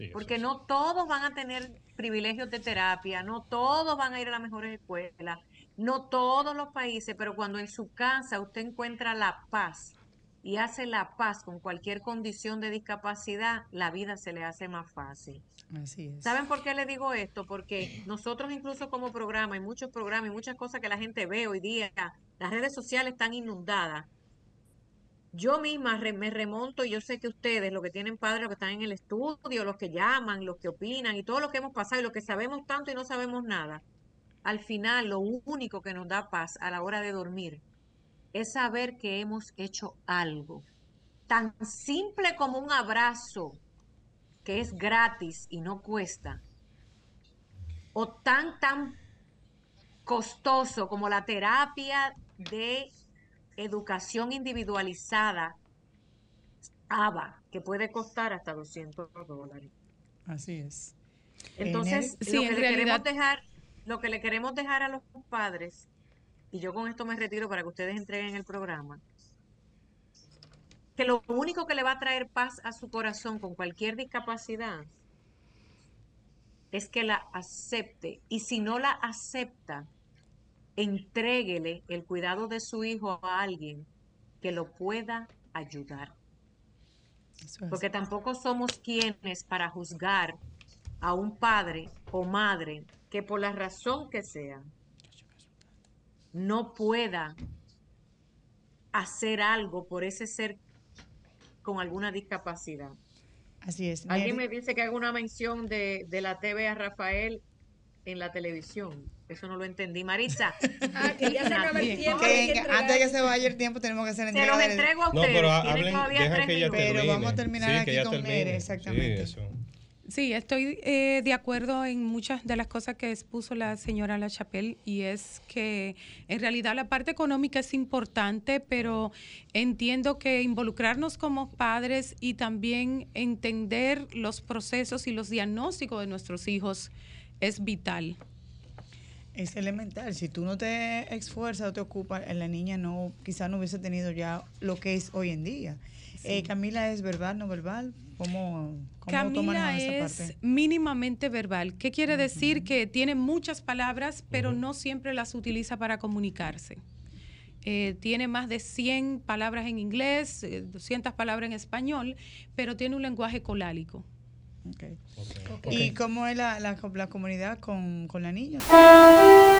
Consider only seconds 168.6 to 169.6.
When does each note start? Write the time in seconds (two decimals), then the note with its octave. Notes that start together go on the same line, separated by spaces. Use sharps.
168.71 E4
169.17 G4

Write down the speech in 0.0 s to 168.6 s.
Porque no todos van a tener privilegios de terapia, no todos van a ir a las mejores escuelas, no todos los países, pero cuando en su casa usted encuentra la paz y hace la paz con cualquier condición de discapacidad, la vida se le hace más fácil. Así es. ¿Saben por qué le digo esto? Porque nosotros incluso como programa, y muchos programas y muchas cosas que la gente ve hoy día, las redes sociales están inundadas. Yo misma me remonto y yo sé que ustedes, los que tienen padres, los que están en el estudio, los que llaman, los que opinan y todo lo que hemos pasado y lo que sabemos tanto y no sabemos nada, al final lo único que nos da paz a la hora de dormir es saber que hemos hecho algo tan simple como un abrazo, que es gratis y no cuesta, o tan, tan costoso como la terapia de educación individualizada, ABA, que puede costar hasta 200 dólares. Así es. Entonces, lo, que le queremos dejar, lo que le queremos dejar a los padres y yo con esto me retiro para que ustedes entreguen el programa, que lo único que le va a traer paz a su corazón con cualquier discapacidad es que la acepte. Y si no la acepta, entréguele el cuidado de su hijo a alguien que lo pueda ayudar. Porque tampoco somos quienes para juzgar a un padre o madre que por la razón que sea no pueda hacer algo por ese ser con alguna discapacidad. Así es. Alguien me dice que haga una mención de, la TV a Rafael en la televisión. Eso no lo entendí. Marisa. Ah, que ya se acaba el tiempo. antes de que se vaya el tiempo, tenemos que hacer entrega. Se los entrego a ustedes. No, pero, hablen, que pero vamos a terminar aquí con Mere, exactamente. Sí, Sí, estoy eh, de acuerdo en muchas de las cosas que expuso la señora La Chapelle y es que en realidad la parte económica es importante, pero entiendo que involucrarnos como padres y también entender los procesos y los diagnósticos de nuestros hijos es vital. Es elemental. Si tú no te esfuerzas o te ocupas, la niña no, quizás no hubiese tenido ya lo que es hoy en día. Eh, Camila, ¿es verbal, no verbal? ¿Cómo, cómo Camila es mínimamente verbal. ¿Qué quiere decir? Que tiene muchas palabras, pero no siempre las utiliza para comunicarse. Eh, tiene más de 100 palabras en inglés, 200 eh, palabras en español, pero tiene un lenguaje colálico. Okay. ¿Y cómo es la, la, la comunidad con, con, la niña?